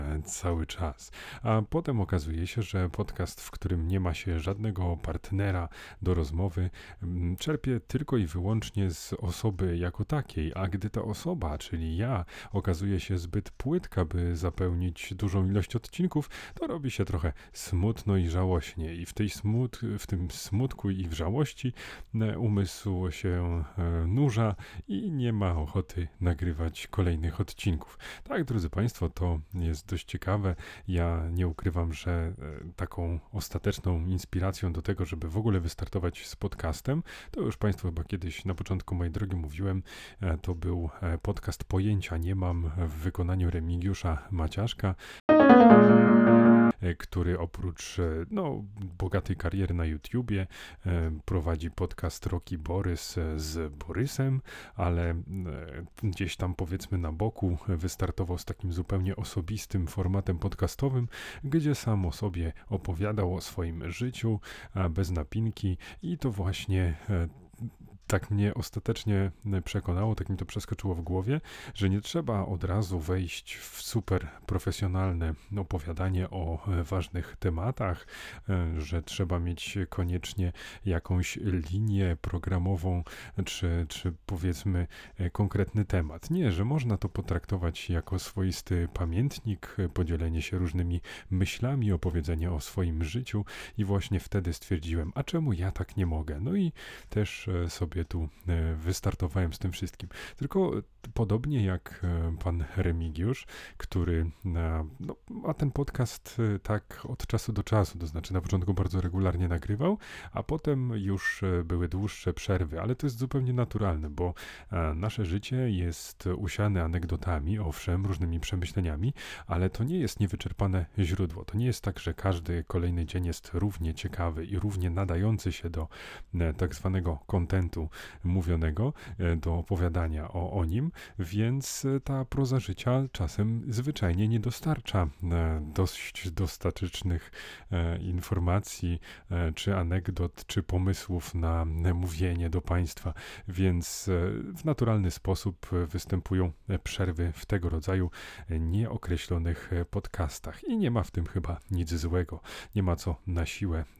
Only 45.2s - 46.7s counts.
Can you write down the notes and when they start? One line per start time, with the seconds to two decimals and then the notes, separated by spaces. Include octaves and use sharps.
45.29 D#4
45.40 C#4
45.49 B3
45.60 A#3
45.70 A#2 G#3
45.89 A#2
46.07 A#2
46.27 A#2
46.45 A#2